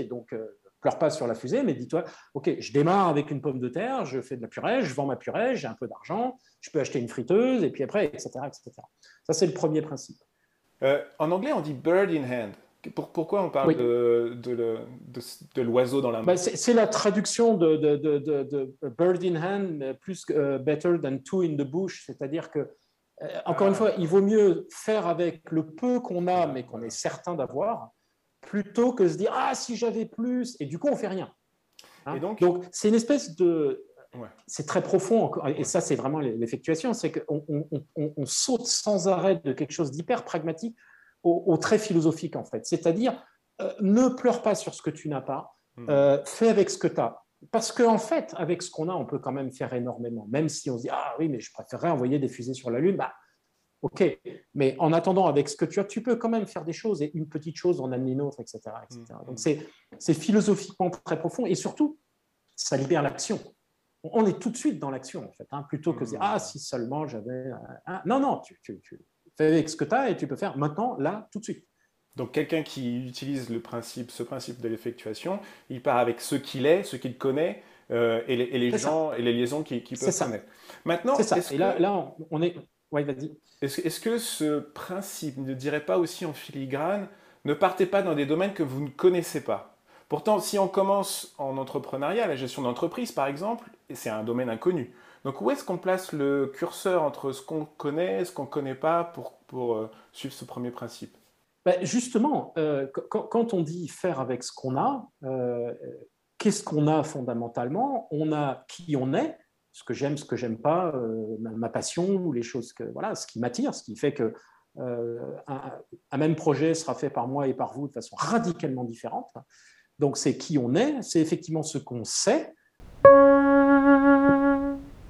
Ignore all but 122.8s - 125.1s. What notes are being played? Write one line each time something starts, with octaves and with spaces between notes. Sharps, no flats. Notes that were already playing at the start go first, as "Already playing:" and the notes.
C#4 C#5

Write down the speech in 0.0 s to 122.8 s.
Donc, euh, pleure pas sur la fusée, mais dis-toi, OK, je démarre avec une pomme de terre, je fais de la purée, je vends ma purée, j'ai un peu d'argent, je peux acheter une friteuse, et puis après, etc. etc. Ça, c'est le premier principe. Euh, en anglais, on dit bird in hand pourquoi on parle de, de, l'oiseau dans la main bah, C'est la traduction de, de, bird in hand plus euh, better than two in the bush, c'est-à-dire que, euh, encore une ah. fois, il vaut mieux faire avec le peu qu'on a, mais qu'on est certain d'avoir, plutôt que se dire ah si j'avais plus, et du coup on fait rien. Hein? donc, c'est une espèce de C'est très profond, et ça c'est vraiment l'effectuation, c'est qu'on on, saute sans arrêt de quelque chose d'hyper pragmatique au, très philosophique, en fait. C'est-à-dire, euh, ne pleure pas sur ce que tu n'as pas, hmm. euh, fais avec ce que tu as. Parce qu'en en fait, avec ce qu'on a, on peut quand même faire énormément. Même si on se dit, ah oui, mais je préférerais envoyer des fusées sur la Lune, bah, ok. Mais en attendant, avec ce que tu as, tu peux quand même faire des choses et une petite chose en amener une autre, etc. etc. Hmm. Donc c'est philosophiquement très profond et surtout, ça libère l'action. On est tout de suite dans l'action, en fait, hein, plutôt que de dire, hmm. ah, si seulement j'avais. Non, non, tu, tu, tu fais avec ce que tu as et tu peux faire maintenant, là, tout de suite. Donc quelqu'un qui utilise le principe, ce principe de l'effectuation, il part avec ce qu'il est, ce qu'il connaît, et, les, gens et les liaisons qui, peuvent se naître. Maintenant, c'est ça. Et là, là, on est. Ouais, vas-y. Est-ce que ce principe ne dirait pas aussi en filigrane, ne partez pas dans des domaines que vous ne connaissez pas? Pourtant, si on commence en entrepreneuriat, la gestion d'entreprise par exemple, c'est un domaine inconnu. Donc où est-ce qu'on place le curseur entre ce qu'on connaît et ce qu'on ne connaît pas pour, pour euh, suivre ce premier principe? Ben Justement, euh, quand, on dit faire avec ce qu'on a, euh, qu'est-ce qu'on a fondamentalement? On a qui on est, ce que j'aime, ce que j'aime pas, ma, passion les choses que voilà, ce qui m'attire, ce qui fait que un, un, même projet sera fait par moi et par vous de façon radicalement différente. Donc c'est qui on est, c'est effectivement ce qu'on sait,